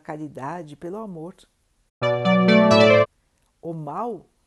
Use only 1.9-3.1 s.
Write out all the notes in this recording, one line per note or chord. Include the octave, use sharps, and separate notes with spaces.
B2 D5
F#3 D5
A3 D5
A2 E5
D5
C5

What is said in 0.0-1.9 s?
caridade, pelo amor.